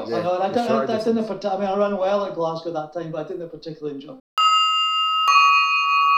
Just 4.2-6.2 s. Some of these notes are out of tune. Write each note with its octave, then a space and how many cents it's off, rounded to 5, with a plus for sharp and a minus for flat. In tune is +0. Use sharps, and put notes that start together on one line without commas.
D#6 +45
C#6 +30